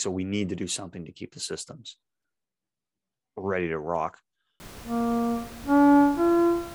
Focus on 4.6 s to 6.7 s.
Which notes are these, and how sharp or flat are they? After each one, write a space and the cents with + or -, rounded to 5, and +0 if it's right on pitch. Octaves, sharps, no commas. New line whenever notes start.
A#3 +5
D4 -45
F4 -40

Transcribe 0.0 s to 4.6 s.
So we need to do something to keep the systems ready to rock.